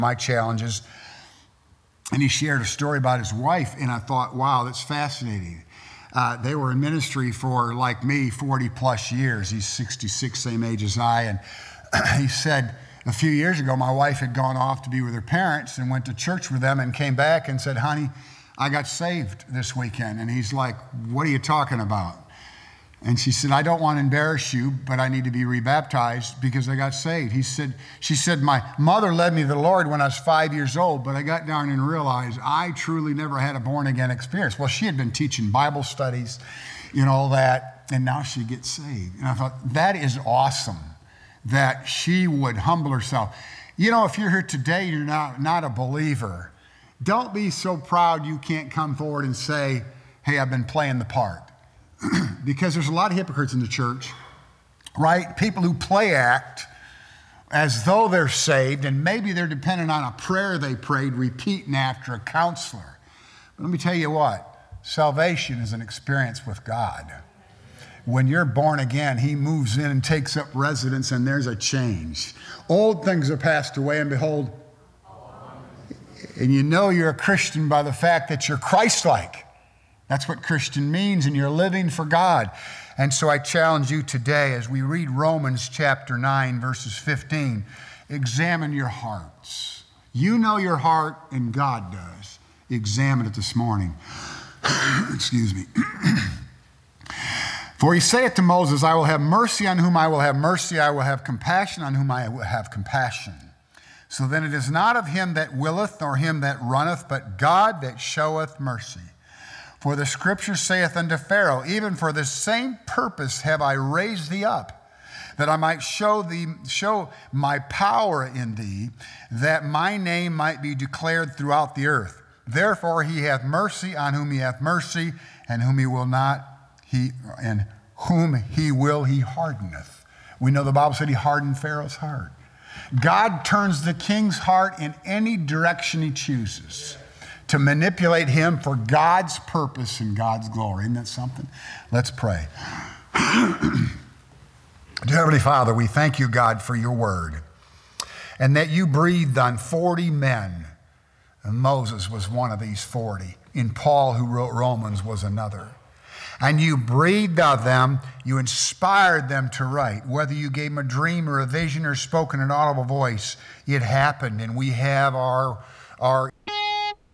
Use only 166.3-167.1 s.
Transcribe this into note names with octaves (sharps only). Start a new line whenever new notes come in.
G#4